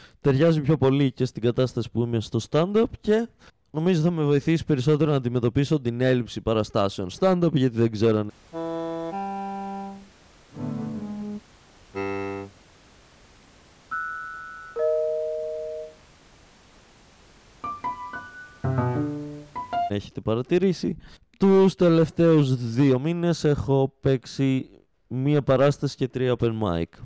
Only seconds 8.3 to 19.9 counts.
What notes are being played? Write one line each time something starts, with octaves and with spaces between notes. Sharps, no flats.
E3
G3
A2 D3 A3 B3
G#2 G#3
G2
E6 F#6
A#4 D#5
D6
B5
F#6
C3
B2
D3
B5
F5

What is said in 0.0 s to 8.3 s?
ταιριάζει πιο πολύ και στην κατάσταση που είμαι στο stand-up και νομίζω θα με βοηθήσει περισσότερο να αντιμετωπίσω την έλλειψη παραστάσεων stand-up γιατί δεν ξέρω αν